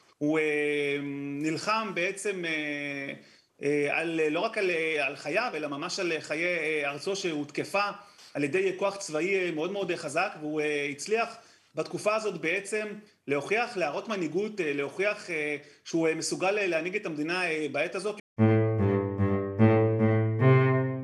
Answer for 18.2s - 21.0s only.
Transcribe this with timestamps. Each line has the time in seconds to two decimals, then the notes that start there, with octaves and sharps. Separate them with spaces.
18.39 A2
18.78 G2
19.18 G2
19.59 A2
19.99 A2
20.39 C3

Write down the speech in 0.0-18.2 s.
הוא נלחם בעצם על, לא רק על, על חייו, אלא ממש על חיי ארצו שהותקפה על ידי כוח צבאי מאוד מאוד חזק, והוא הצליח בתקופה הזאת בעצם להוכיח, להראות מנהיגות, להוכיח שהוא מסוגל להנהיג את המדינה בעת הזאת.